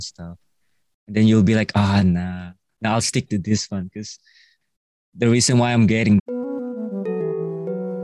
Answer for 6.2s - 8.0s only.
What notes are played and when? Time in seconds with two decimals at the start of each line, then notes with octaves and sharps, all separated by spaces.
6.28 B3 B4
6.44 C#4
6.59 B3
6.75 A3
6.90 G3
7.05 F#3 A4
7.20 E3 G4
7.36 E3
7.67 F#3 B4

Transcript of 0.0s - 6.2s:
stuff. And then you'll be like, ah, nah, now I'll stick to this one because the reason why I'm getting